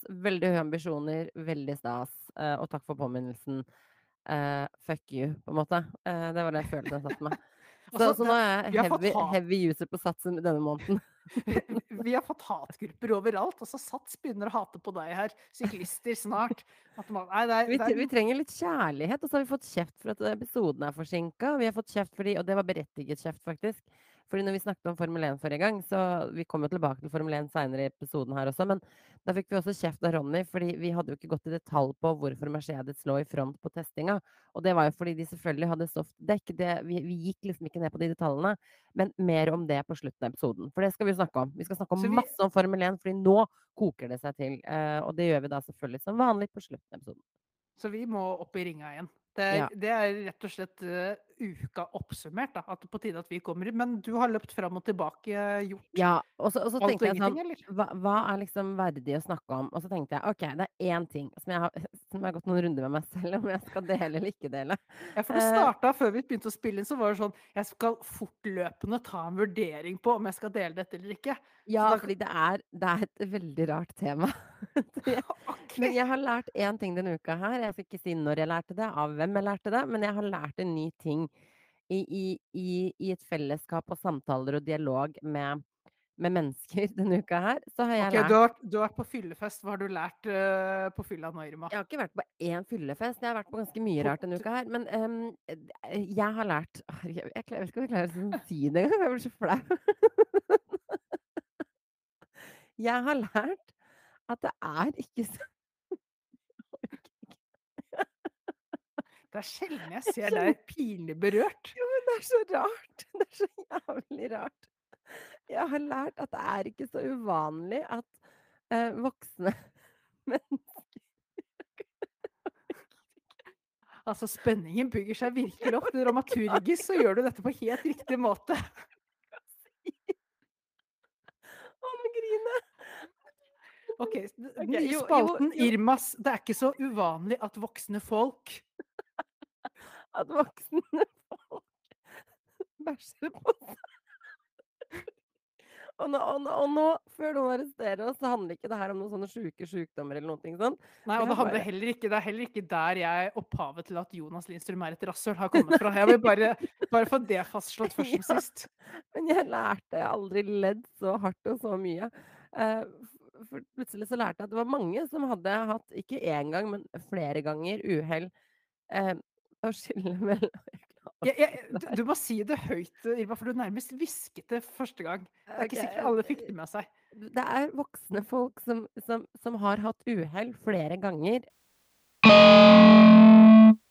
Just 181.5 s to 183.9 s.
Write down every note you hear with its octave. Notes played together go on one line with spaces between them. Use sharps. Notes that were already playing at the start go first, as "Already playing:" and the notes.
A3 D#5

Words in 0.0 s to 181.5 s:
Veldig høye ambisjoner. Veldig stas. eh, og takk for påminnelsen. Eh, fuck you, på en måte. Eh, det var det jeg følte jeg satt med. Så, Altså, så nå er jeg heavy, heavy user på Satsen denne måneden. Vi har fått hatgrupper overalt. Altså, Sats begynner å hate på deg her. Syklister snart. Man, Nei, det er, Vi, det vi trenger litt kjærlighet, og så har vi fått kjeft for at episoden er forsinka. Vi har fått kjeft fordi, og det var berettiget kjeft, faktisk. Fordi når vi snakket om Formel 1 forrige gang, så vi kom jo tilbake til Formel 1 seinere i episoden her også, men da fikk vi også kjeft av Ronny, fordi vi hadde jo ikke gått i detalj på hvorfor Mercedes lå i front på testinga. Og det var jo fordi de selvfølgelig hadde softdekk. Det, vi, vi gikk liksom ikke ned på de detaljene, men mer om det på slutten av episoden. For det skal vi jo snakke om. Vi skal snakke om vi- masse om Formel 1, fordi nå koker det seg til. eh, og det gjør vi da selvfølgelig som vanlig på slutten av episoden. Så vi må opp i ringa igjen. Det er, Ja. det er rett og slett eh, uka oppsummert. Da. At på tide at vi kommer. inn. Men du har løpt fram og tilbake, eh, gjort Ja, og så, tenkte jeg sånn hva, hva er liksom verdig å snakke om? Og så tenkte jeg ok, det er én ting som jeg, har, som jeg har gått noen runder med meg selv om jeg skal dele eller ikke dele. Ja, for det starta uh, før vi begynte å spille inn, så var det sånn Jeg skal fortløpende ta en vurdering på om jeg skal dele dette eller ikke. Ja, da- fordi det er, det er et veldig rart tema. okay. men jeg har lært én ting denne uka her. Jeg skal ikke si når jeg lærte det, av hvem jeg lærte det, men jeg har lært en ny ting i, i, i, i et fellesskap og samtaler og dialog med, med mennesker denne uka her. Så har jeg Ok, lært du, har, du har vært på fyllefest. Hva har du lært uh, på fylla nå, Irma? Jeg har ikke vært på én fyllefest, jeg har vært på ganske mye rart denne uka her. Men um, jeg har lært Jeg, jeg, jeg vet ikke om jeg klarer å si det engang, jeg blir så flau. Jeg har lært at det er ikke så Det er sjelden jeg ser deg pinlig berørt. Jo, men det er så rart. Det er så jævlig rart. Jeg har lært at det er ikke så uvanlig at eh, voksne mennesker Altså, spenningen bygger seg virkelig opp. Dramaturgisk så gjør du dette på helt riktig måte. Å, nå griner. Ok, den nye spalten. Irmas Det er ikke så uvanlig at voksne folk At voksne folk bæsjer på seg. Og nå og nå og nå, før noen arresterer oss, så handler ikke det her om noen sånne sjuke sykdommer eller noe sånn. Nei, og Det er handler heller ikke Det er heller ikke der jeg opphavet til at Jonas Lindstrøm er et rasshøl, har kommet fra. Jeg vil bare, bare få det fastslått først som Ja, sist. men jeg lærte Jeg har aldri ledd så hardt og så mye. Eh, for plutselig så lærte jeg at det var mange som hadde hatt, ikke én gang, men flere ganger uhell, eh, å skille mellom Jeg Jeg, du, må si det høyt, Irma, for du nærmest hvisket det første gang. Det er ikke sikkert alle fikk det med seg. det er voksne folk som som som har hatt uhell flere ganger.